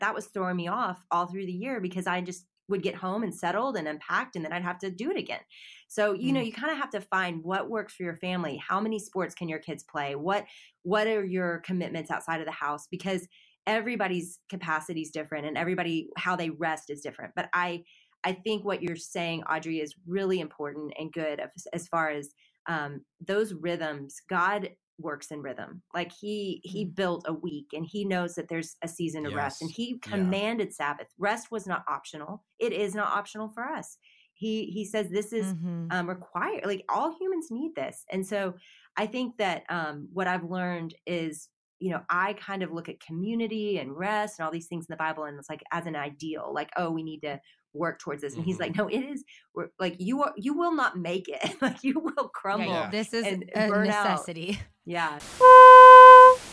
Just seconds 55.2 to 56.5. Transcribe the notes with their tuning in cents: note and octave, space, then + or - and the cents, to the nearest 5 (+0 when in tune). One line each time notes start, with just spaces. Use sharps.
C5 -45